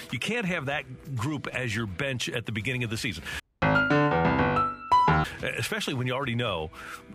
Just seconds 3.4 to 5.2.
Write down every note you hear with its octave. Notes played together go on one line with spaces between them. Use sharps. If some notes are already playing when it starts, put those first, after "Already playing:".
G#1
F6
D3
E2
C2
G1
E6
B5
D#2